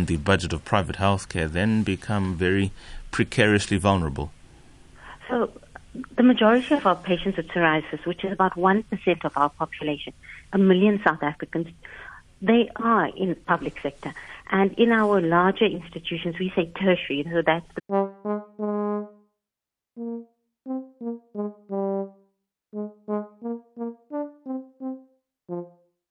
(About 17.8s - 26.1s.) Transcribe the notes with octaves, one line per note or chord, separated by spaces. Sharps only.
G3
G#3
G#3
A#3
C4
A#3
G#3
G3
G#3
G#3
A#3
A#3
D4
C4
C4
F3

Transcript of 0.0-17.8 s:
the budget of private healthcare, then become very precariously vulnerable. So, the majority of our patients with psoriasis, which is about 1% of our population, a million South Africans, they are in public sector. And in our larger institutions, we say tertiary, so that's the